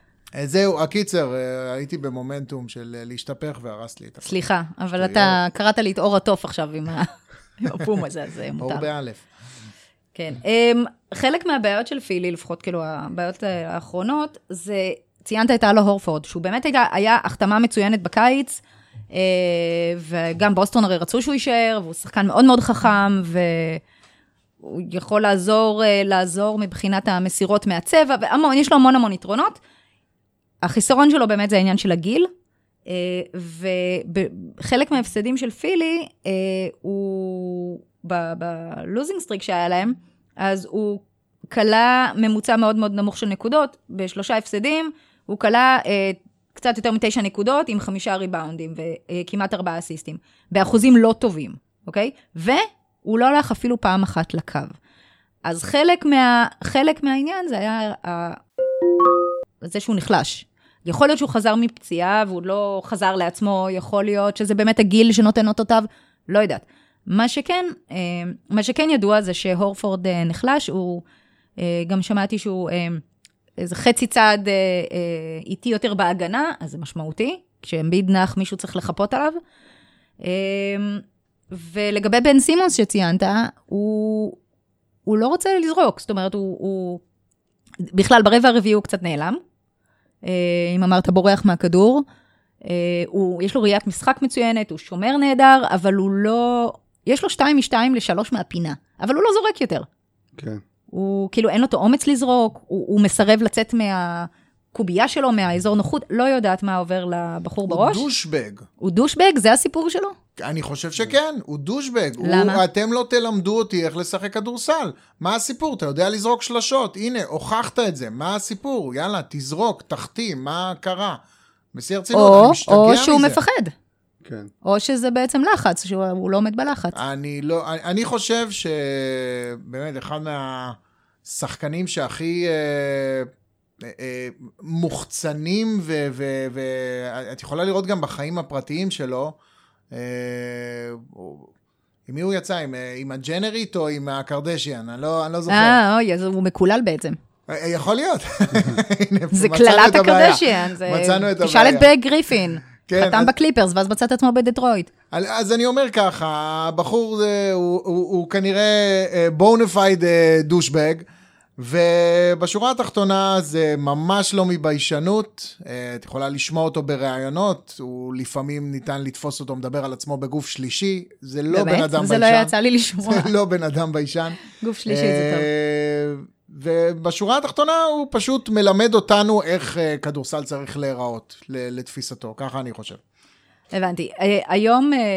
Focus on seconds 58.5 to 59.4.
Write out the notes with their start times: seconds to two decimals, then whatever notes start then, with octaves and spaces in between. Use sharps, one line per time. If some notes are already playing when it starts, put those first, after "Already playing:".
58.58 C5
58.82 F4
59.00 C#6
59.05 C5 D#6